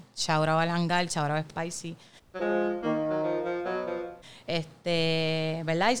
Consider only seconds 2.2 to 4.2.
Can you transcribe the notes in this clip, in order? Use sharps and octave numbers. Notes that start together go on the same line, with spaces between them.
F#3
F3 G#3
D#3 A#3
F#3
F3
F3
B2 F#3
F3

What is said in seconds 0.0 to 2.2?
Shout out a Langar, shout out a Spicy,